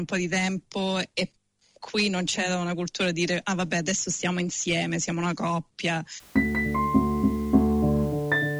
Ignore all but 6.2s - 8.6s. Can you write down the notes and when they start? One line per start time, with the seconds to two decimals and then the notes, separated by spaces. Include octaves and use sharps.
6.35 D2 B6
6.55 B6
6.64 D3
6.74 C6
6.94 D2
7.23 D2
7.53 D2
7.82 D3
8.12 D3
8.32 A6
8.42 D3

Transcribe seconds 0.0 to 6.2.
un po' di tempo e qui non c'è una cultura di dire ah vabbè adesso stiamo insieme, siamo una coppia